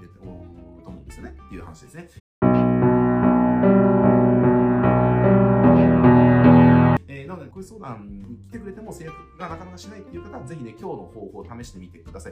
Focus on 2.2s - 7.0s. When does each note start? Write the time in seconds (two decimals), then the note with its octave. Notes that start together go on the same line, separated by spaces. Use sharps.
2.42 B1
2.82 B2
3.23 B1
3.63 G3
4.03 B1
4.43 B2
4.83 B1
5.24 G3
5.63 E2
6.04 B2
6.44 E2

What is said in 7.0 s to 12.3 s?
えー、なので、こういう相談に来てくれても制約がなかなかしないっていう方は、ぜひね、今日の方法を試してみてください。